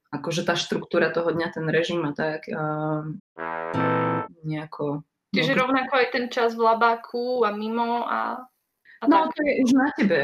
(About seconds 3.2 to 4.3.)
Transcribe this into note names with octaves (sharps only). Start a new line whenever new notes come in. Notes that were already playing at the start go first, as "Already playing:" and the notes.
E2
G#1 A#2 E3 C4 D#4 A4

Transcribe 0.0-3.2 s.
Akože tá štruktúra toho dňa, ten režim a tak uh,